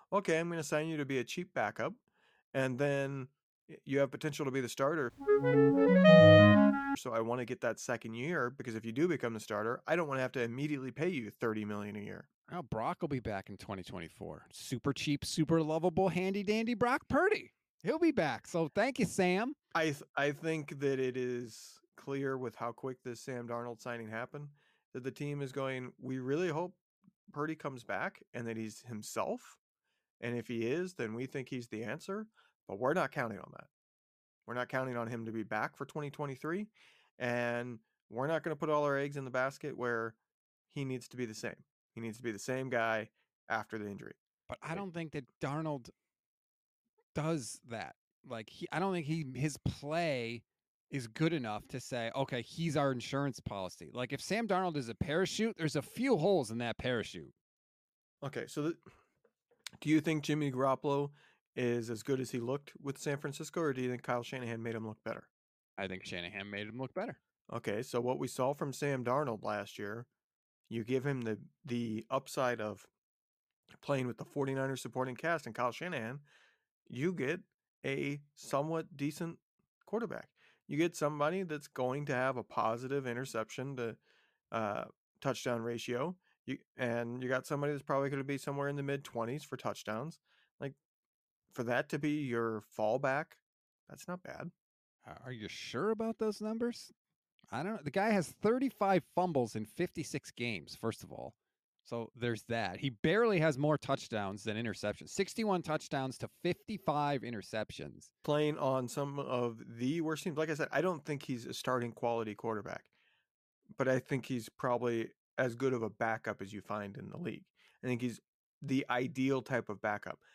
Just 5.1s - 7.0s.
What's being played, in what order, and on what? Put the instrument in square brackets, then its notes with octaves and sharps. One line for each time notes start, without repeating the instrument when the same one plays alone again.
[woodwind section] C#4
G#4
C#3
B4
C#4 A4
F#3
A4
F#3 B4
C#5
E3 D#5
G#2
G#3
C#4
C#4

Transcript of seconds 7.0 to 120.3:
So I want to get that second year because if you do become the starter, I don't want to have to immediately pay you 30 million a year. Well, Brock will be back in 2024. Super cheap, super lovable, handy dandy Brock Purdy. He'll be back. So thank you, Sam. I th- I think that it is clear with how quick this Sam Darnold signing happened that the team is going. We really hope Purdy comes back and that he's himself. And if he is, then we think he's the answer. But we're not counting on that. We're not counting on him to be back for 2023. And we're not going to put all our eggs in the basket where he needs to be the same. He needs to be the same guy after the injury. But I don't think that Darnold does that. Like he I don't think he his play is good enough to say, okay, he's our insurance policy. Like if Sam Darnold is a parachute, there's a few holes in that parachute. Okay, so the, do you think Jimmy Garoppolo is as good as he looked with San Francisco, or do you think Kyle Shanahan made him look better? I think Shanahan made him look better. Okay, so what we saw from Sam Darnold last year, you give him the the upside of playing with the 49ers supporting cast and Kyle Shanahan, you get a somewhat decent quarterback. You get somebody that's going to have a positive interception to uh, touchdown ratio. You and you got somebody that's probably going to be somewhere in the mid 20s for touchdowns. Like for that to be your fallback, that's not bad. Are you sure about those numbers? I don't know. The guy has 35 fumbles in 56 games, first of all. So there's that. He barely has more touchdowns than interceptions. 61 touchdowns to 55 interceptions. Playing on some of the worst teams. Like I said, I don't think he's a starting quality quarterback, but I think he's probably as good of a backup as you find in the league. I think he's the ideal type of backup.